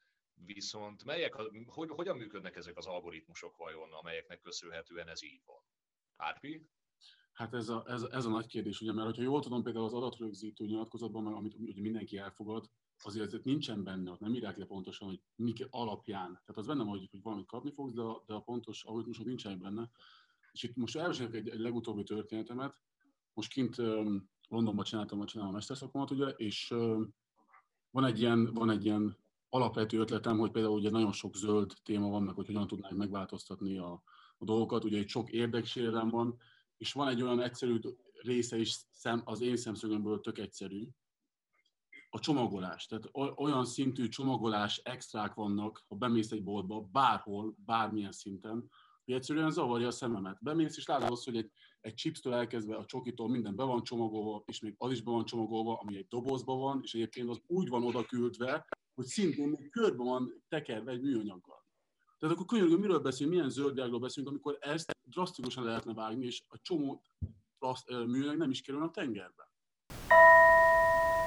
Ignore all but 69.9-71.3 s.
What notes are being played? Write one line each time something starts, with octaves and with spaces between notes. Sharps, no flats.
E5 B5 A#6